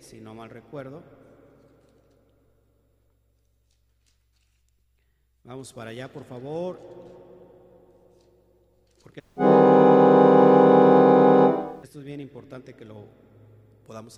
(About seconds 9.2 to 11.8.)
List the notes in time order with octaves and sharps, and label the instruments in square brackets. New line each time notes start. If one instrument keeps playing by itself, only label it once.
[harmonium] D#3 E3 G3 C4 G#4 F#5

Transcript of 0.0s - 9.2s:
si no mal recuerdo. Vamos para allá, por favor, porque